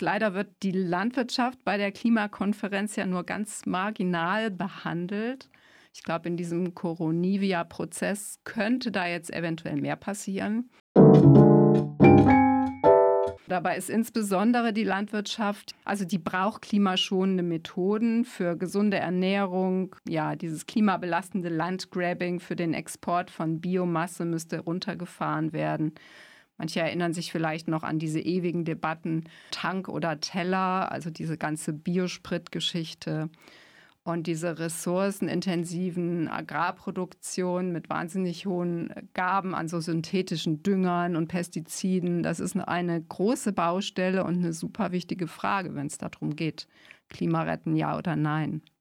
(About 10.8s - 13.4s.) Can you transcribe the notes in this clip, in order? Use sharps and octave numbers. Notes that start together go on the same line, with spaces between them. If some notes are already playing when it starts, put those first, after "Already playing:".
D3 D#3 F#3 G3 A3 B3
C#2 C#3 E4
D3 F3 G#3 D4
C#2 G2 G#3 F4 G5 D7
C4 G#5 C#7
G4 B4 D5 E5 A5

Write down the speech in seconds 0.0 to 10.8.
Leider wird die Landwirtschaft bei der Klimakonferenz ja nur ganz marginal behandelt. Ich glaube, in diesem Coronivia-Prozess könnte da jetzt eventuell mehr passieren.